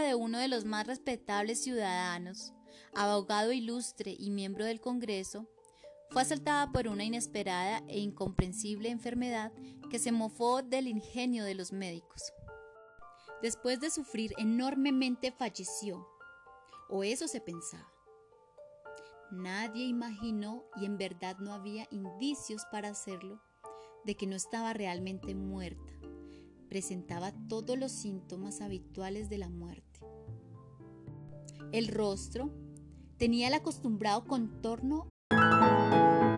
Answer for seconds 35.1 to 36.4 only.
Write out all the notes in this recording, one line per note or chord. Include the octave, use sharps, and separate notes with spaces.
A2 E3 A3 G#6
E6
F#6
E6
A2 E3 G#3 B3 A5
C#3 E3 A3 G#5
A2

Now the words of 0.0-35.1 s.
de uno de los más respetables ciudadanos, abogado ilustre y miembro del Congreso, fue asaltada por una inesperada e incomprensible enfermedad que se mofó del ingenio de los médicos. Después de sufrir enormemente falleció, o eso se pensaba. Nadie imaginó, y en verdad no había indicios para hacerlo, de que no estaba realmente muerta. Presentaba todos los síntomas habituales de la muerte. El rostro tenía el acostumbrado contorno